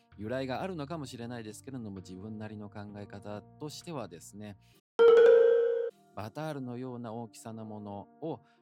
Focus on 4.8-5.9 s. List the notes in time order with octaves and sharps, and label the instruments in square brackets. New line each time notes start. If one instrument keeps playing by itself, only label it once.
[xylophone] A#4
A4
B4
C5